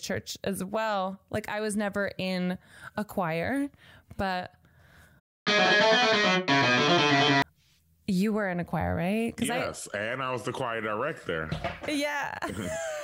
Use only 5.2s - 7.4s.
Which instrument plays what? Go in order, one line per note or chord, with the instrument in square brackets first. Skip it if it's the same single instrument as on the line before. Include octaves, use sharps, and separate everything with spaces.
[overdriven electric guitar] G#3
F#3
A3
G#3
A3
B3
A3
G#3
F#3
C#3
B2
D3
F3
D3
C#3
D3
C#3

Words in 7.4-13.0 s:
you were in a choir, right? Yes, and I was the choir director. Yeah.